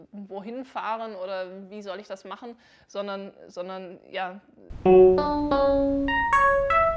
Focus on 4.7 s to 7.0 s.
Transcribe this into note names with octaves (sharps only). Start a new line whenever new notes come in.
F#3
D4
C#4
A#5
C#5
E5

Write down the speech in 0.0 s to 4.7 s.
wohin fahren oder wie soll ich das machen, sondern, sondern ja,